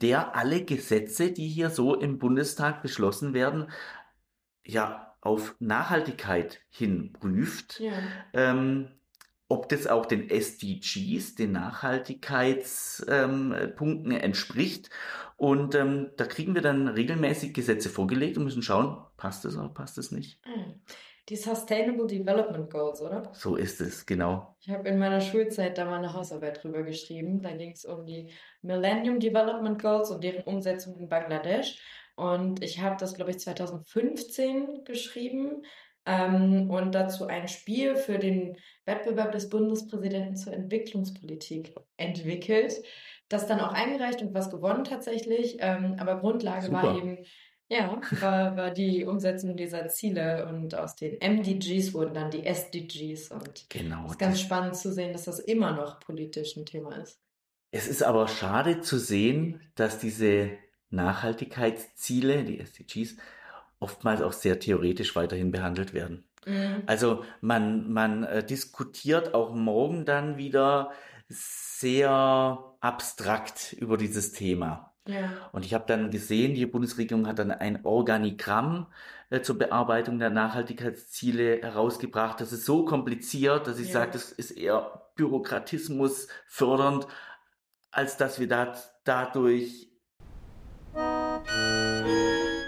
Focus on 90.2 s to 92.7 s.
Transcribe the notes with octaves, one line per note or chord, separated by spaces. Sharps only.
B3 D#4 D#5
A2 D#5 F#6
C#4 E4 A#4 G#6